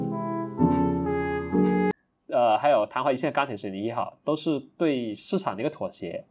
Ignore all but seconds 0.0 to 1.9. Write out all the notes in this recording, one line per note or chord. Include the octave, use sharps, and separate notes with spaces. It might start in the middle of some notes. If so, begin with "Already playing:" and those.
Already playing: C3 E3 G#3 C4
E4
E2 C#3 F3 A4
G#4
D3 F#3 A#3 G#4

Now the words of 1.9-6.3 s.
呃，还有昙花一现钢铁水泥也好，都是对市场的一个妥协。